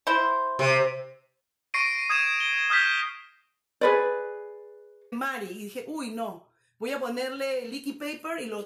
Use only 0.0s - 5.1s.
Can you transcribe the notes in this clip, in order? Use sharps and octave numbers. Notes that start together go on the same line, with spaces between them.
E4 C5
C3
C#6 A#6 C7 D7 D#7
D#6 G#6 D#7 E7
G7
D#6 F6 G6 B6
G#4 B4 D5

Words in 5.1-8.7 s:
Mari y dije, uy, no, voy a ponerle leaky paper y lo